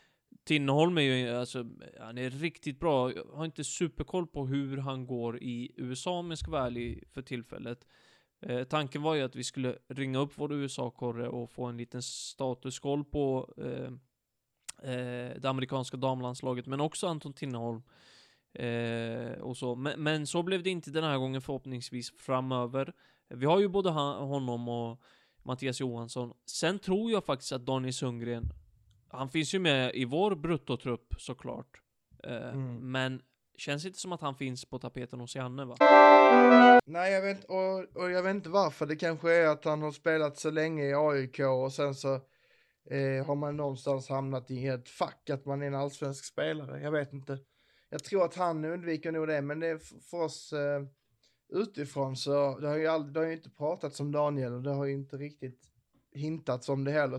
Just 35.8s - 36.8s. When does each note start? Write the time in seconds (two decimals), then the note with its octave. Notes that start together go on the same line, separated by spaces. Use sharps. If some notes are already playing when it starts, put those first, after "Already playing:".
Already playing: D4 C5 E5
35.91 G4
36.11 G4
36.30 B3
36.50 B3 E5
36.60 F#5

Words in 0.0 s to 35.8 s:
Tinnerholm är ju, alltså, han är riktigt bra. Jag har inte superkoll på hur han går i USA om jag ska vara ärlig för tillfället. Eh, tanken var ju att vi skulle ringa upp vår USA-korre och få en liten statuskoll på eh, eh, det amerikanska damlandslaget, men också Anton Tinnerholm. Eh, och så. Men, men så blev det inte den här gången förhoppningsvis framöver. Vi har ju både han, honom och Mattias Johansson. Sen tror jag faktiskt att Daniel Sundgren, han finns ju med i vår bruttotrupp såklart. Eh, Mm. Men känns inte som att han finns på tapeten hos Janne va?